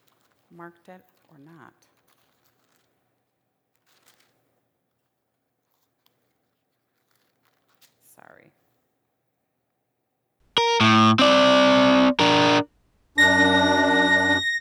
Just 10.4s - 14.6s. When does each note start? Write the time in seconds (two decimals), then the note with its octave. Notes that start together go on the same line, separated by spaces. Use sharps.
10.58 A#4
10.81 A2
11.19 C4 D5
12.20 D4 A#4
13.18 F#2 D4 A#6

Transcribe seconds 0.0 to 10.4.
marked it or not. Sorry.